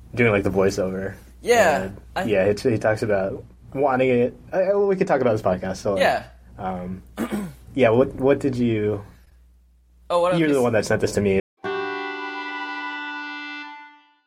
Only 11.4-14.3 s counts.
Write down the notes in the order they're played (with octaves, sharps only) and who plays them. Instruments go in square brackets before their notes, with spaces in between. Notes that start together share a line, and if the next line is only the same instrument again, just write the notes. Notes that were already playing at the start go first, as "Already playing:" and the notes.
[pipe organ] D4 [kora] F#4 G4 [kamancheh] G5 B5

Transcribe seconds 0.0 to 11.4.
doing like the voiceover. Yeah, I- yeah. It's, he talks about wanting it. Well, we could talk about this podcast. So, like, Yeah. um, yeah. What what did you? Oh, what You're I'm the one that sent this to me.